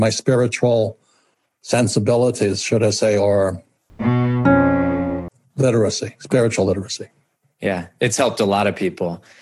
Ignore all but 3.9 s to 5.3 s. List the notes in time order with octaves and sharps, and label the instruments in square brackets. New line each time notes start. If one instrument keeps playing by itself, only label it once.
[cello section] B2
[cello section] F2 [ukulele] C#4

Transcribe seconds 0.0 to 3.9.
my spiritual sensibilities, should I say, or